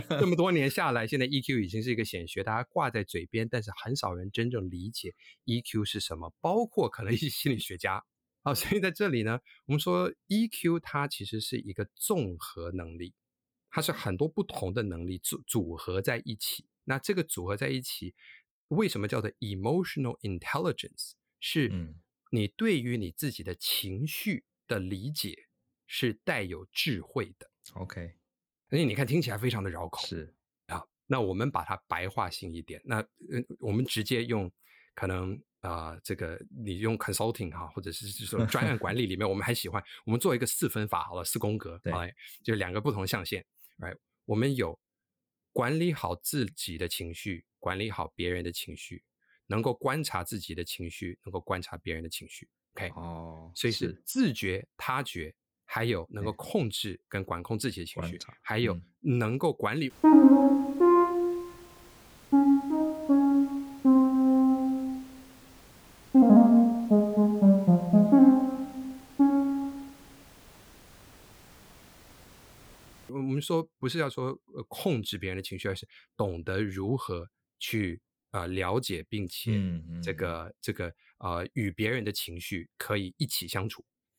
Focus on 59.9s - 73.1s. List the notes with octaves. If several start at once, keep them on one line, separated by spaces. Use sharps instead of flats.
D#4
C#4
C4
C#4
F4
C#4
D#4
C#4
C4
C4
A#3
G#3
A#3
G#3
G#3
G3
F3
G#3
C#4
C4
C#4